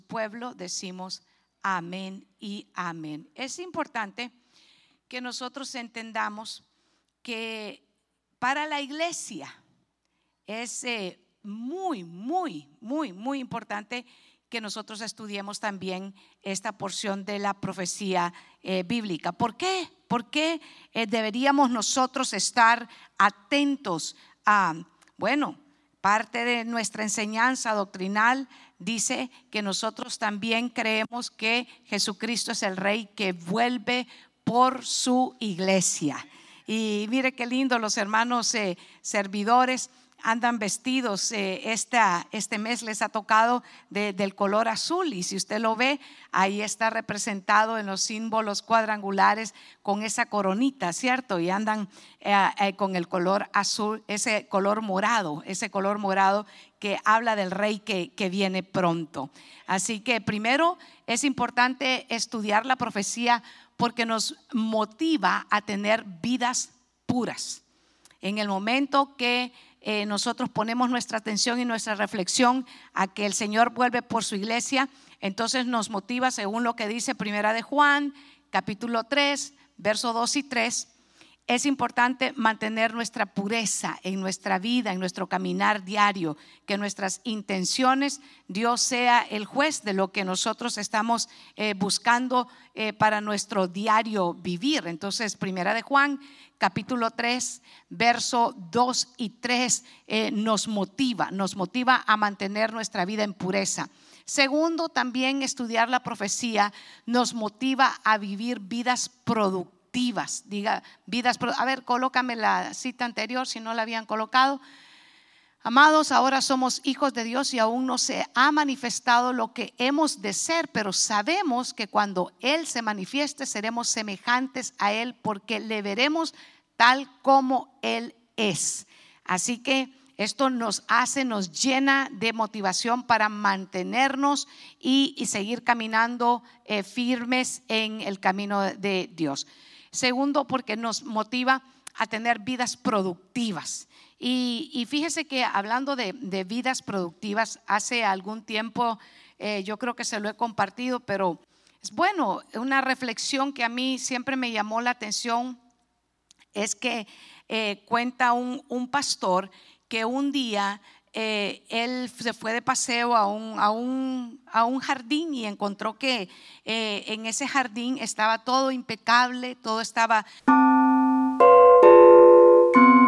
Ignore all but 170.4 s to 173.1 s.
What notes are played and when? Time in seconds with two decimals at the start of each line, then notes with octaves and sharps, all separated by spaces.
170.48 C4 A5 D6
171.40 B4 C#5 F5 C6
171.83 F4 G#4 B4 D5 A5 C6
172.74 B3 C4 C6 C#7